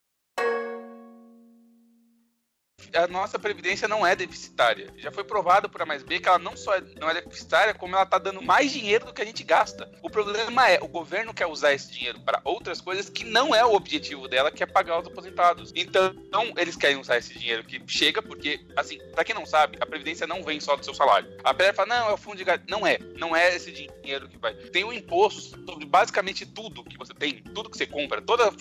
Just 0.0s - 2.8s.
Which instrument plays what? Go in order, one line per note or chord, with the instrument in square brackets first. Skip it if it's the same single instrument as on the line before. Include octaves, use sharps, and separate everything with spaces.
[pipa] A#3 F#4 C#5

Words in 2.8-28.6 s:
a nossa previdência não é deficitária. Já foi provado por A mais B que ela não só é- não é deficitária, como ela tá dando mais dinheiro do que a gente gasta. O problema é, o governo quer usar esse dinheiro para outras coisas que não é o objetivo dela, que é pagar os aposentados. Então, eles querem usar esse dinheiro que chega, porque, assim, pra quem não sabe, a previdência não vem só do seu salário. A PL fala, não, é o fundo de gasto. Não é. Não é esse dinheiro que vai. Tem um imposto sobre basicamente tudo que você tem, tudo que você compra, toda a